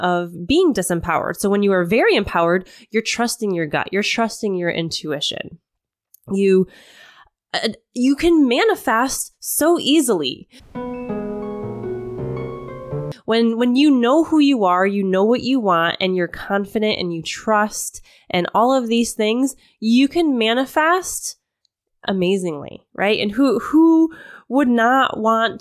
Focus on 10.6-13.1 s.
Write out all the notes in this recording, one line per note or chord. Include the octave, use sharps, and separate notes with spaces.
B3
E7
G#3
C#6
A#2
F#4
C2
C#6
C5
D3